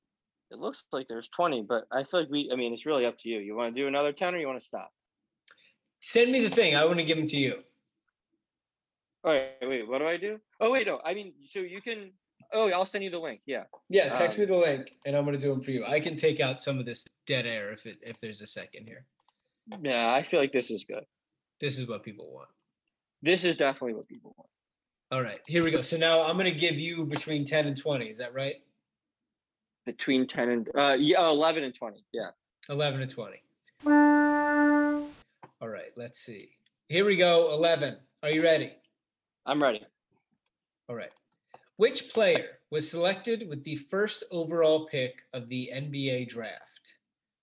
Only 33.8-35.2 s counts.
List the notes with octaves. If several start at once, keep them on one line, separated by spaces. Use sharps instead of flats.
D4